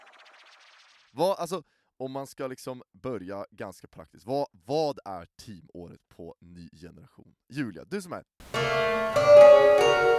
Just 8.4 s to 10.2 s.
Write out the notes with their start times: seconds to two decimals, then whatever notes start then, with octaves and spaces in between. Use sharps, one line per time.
8.54 A3 A#3
9.13 A2 D4
9.37 C#4 G#4
9.78 F#4 A#4